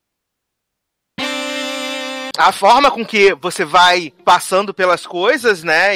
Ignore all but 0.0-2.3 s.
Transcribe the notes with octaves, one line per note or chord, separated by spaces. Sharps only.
C4 D4 D6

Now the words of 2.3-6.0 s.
a forma com que você vai passando pelas coisas, né?